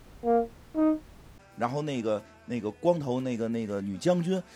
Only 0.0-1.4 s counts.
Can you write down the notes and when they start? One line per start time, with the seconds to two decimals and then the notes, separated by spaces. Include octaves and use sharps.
0.24 A#3
0.76 D#4